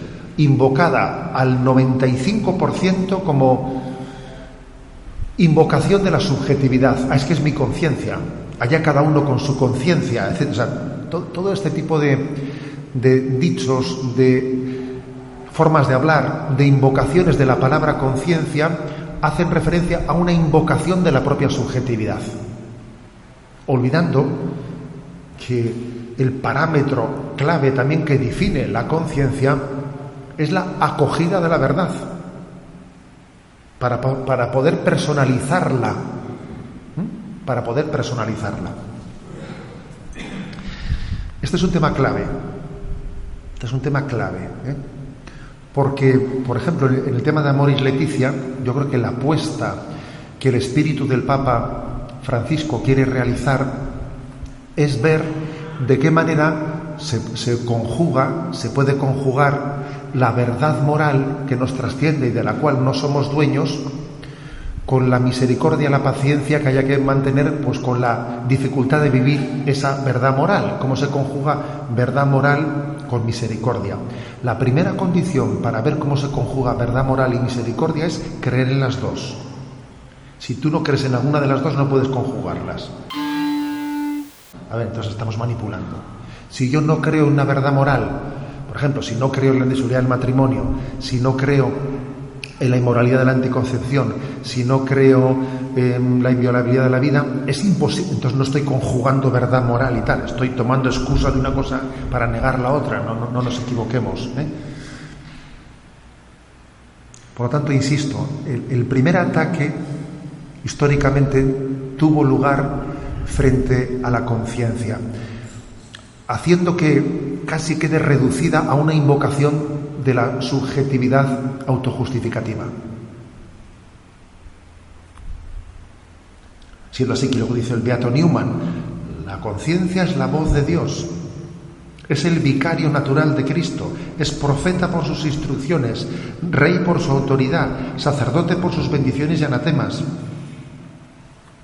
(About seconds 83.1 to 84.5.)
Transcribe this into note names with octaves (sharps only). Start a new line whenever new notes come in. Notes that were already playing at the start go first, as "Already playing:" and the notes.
D4 C6